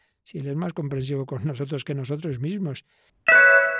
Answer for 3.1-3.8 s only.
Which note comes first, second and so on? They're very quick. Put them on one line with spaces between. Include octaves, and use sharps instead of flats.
E5 B4 C#5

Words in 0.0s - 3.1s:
si Él es más comprensivo con nosotros que nosotros mismos,